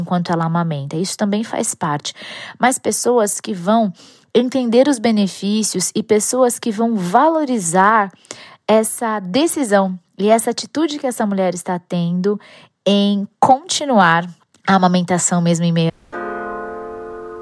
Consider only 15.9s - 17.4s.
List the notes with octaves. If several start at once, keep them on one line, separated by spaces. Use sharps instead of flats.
D3 F3 G#3 B3